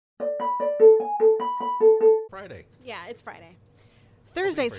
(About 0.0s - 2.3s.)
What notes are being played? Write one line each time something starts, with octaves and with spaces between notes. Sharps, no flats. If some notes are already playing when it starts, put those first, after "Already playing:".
D5
B5
D5
A4
G#5
A4
B5
B5
A4
A4